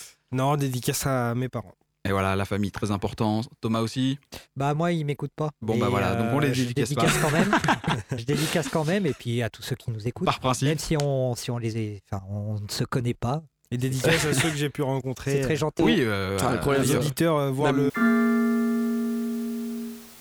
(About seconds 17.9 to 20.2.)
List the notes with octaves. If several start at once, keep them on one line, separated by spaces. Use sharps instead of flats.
A#3 G#4 D6 F6 A6 C7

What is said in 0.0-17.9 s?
Non, dédicace à mes parents. Et voilà, la famille très important. Thomas aussi. Bah moi, il m'écoute pas. Bon, Et, bah voilà, donc on les je dédicace pas. dédicace quand même. je dédicace quand même, et puis à tous ceux qui nous écoutent. Par principe. Même si on, si on les enfin, on ne se connaît pas. Et dédicace à ceux que j'ai pu rencontrer. C'est très gentil. Oui, euh, C'est incroyable, Les auditeurs, euh, voir Même, le.